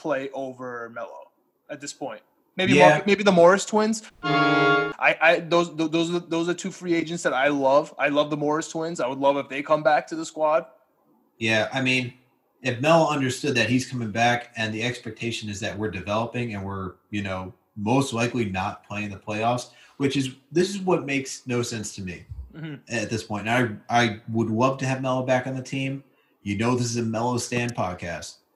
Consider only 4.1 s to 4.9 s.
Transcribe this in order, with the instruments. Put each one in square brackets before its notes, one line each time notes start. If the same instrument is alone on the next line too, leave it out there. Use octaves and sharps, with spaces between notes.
[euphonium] D3 [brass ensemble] D#3 G#4 [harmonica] F5 C#6 F6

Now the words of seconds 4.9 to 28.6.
I, I those those are those are two free agents that I love. I love the Morris twins. I would love if they come back to the squad. Yeah, I mean, if Mel understood that he's coming back and the expectation is that we're developing and we're, you know, most likely not playing the playoffs, which is this is what makes no sense to me Mhm. at this point. And I I would love to have Melo back on the team. You know, this is a Melo stand podcast.